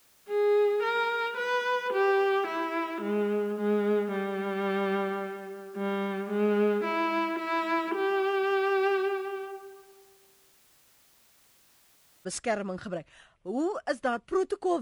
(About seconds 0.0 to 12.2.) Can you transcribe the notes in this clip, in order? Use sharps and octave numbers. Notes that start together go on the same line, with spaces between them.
G#4
A#4
B4
G4
E4
G#3
G#3
G3
G3
G#3
E4
E4
G4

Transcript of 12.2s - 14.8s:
beskerming gebruik. Hoe is daar protokol